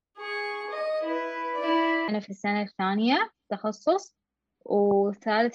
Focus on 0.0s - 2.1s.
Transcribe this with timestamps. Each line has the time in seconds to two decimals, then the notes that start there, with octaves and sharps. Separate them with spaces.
0.18 G#4 C#6
0.70 D#5
1.03 E4 B4
1.55 E4 D5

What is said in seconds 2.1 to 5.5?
أنا في السنة الثانية تخصص وثالث